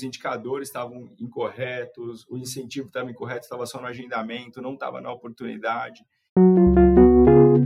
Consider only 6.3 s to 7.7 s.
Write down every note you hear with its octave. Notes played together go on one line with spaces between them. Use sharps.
F#3 F#4
F4
C#2
F4
B3 F#4
C#3 F4 G#4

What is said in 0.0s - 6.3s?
indicadores estavam incorretos, o incentivo estava incorreto, estava só no agendamento, não estava na oportunidade.